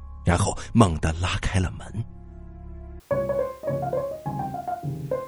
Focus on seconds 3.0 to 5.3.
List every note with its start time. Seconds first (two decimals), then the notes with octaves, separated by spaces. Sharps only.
3.11 C2 A#2 G3 C#4 C#5
3.29 C#5
3.39 C5
3.63 D#5
3.67 C#2 C3 F3 A#3 C#4 C#5
3.82 F5
3.93 C5
3.97 C#5
4.11 D#5
4.25 F1 D#2 C#3 G3 C4 G#5
4.39 G5
4.54 F5
4.67 F5
4.83 F1 D#2 C#3
5.11 C5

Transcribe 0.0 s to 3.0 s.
然后猛地拉开了门。